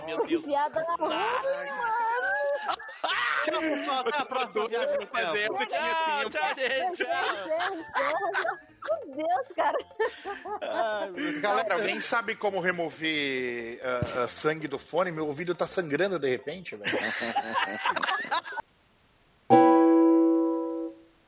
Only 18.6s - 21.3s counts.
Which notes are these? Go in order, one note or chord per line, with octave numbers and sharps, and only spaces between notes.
E4 B4 C#5 G5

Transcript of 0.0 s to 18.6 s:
meu Deus. piada na rua, mano. Tchau, pessoal. Até a próxima viagem no Fazer essa tinha Tchau, tchau, gente. Tchau. Meu Deus, cara. Galera, alguém sabe como remover ah, sangue do fone? Meu ouvido tá sangrando de repente, velho.